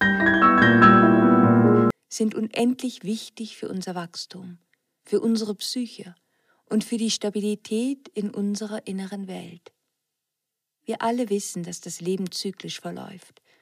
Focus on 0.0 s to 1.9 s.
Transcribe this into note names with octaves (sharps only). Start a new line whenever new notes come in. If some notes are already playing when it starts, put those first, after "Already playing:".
G3 G6 A#6
E4 A#6
G#6
G6
B3 C#6 E6
G#6
A#2 G6 A#6
G3 E6 G#6
E4
B3
A#2
G#3